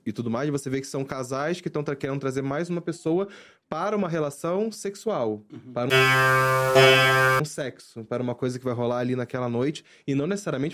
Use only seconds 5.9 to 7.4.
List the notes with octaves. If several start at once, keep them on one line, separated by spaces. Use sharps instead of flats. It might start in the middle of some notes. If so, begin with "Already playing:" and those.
Already playing: C3
C3